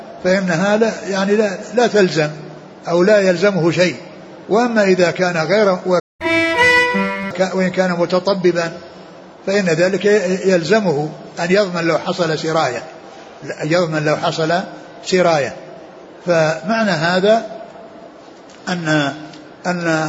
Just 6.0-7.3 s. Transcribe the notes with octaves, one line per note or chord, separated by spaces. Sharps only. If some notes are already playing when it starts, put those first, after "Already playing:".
E4
B4
G3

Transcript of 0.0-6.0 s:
فإنها لا يعني لا, لا تلزم أو لا يلزمه شيء. وأما إذا كان غير